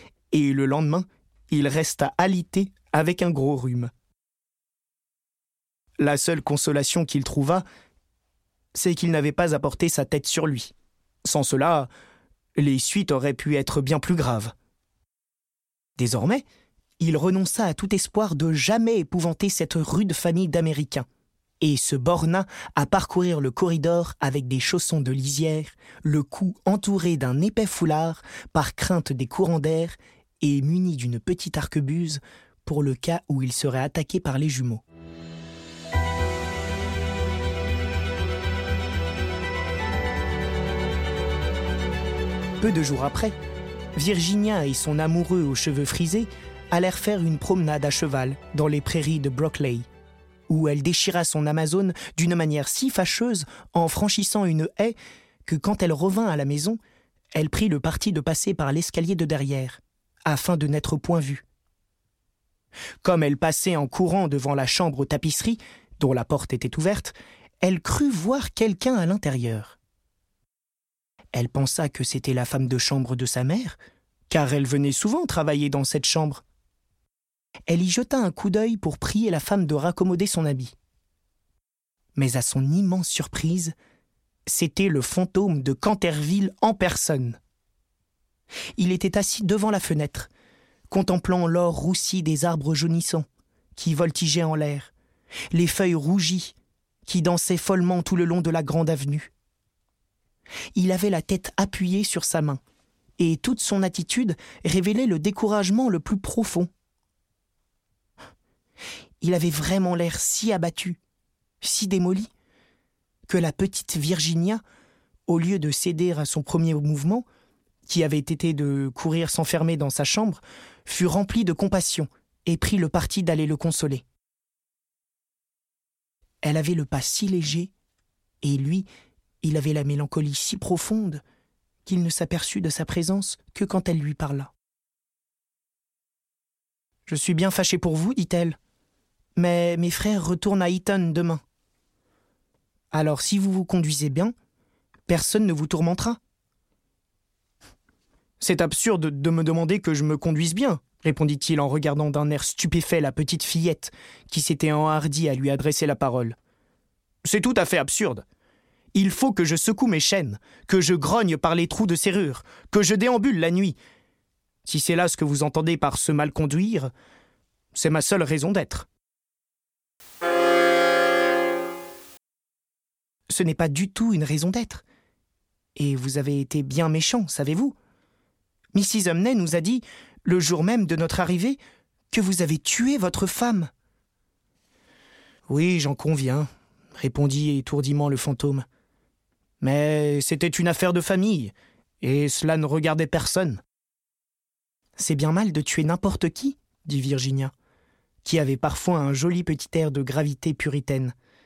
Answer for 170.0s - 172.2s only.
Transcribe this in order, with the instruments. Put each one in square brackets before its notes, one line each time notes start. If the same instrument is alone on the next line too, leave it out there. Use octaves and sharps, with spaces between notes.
[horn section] F3 C#4 F4 G4 G#4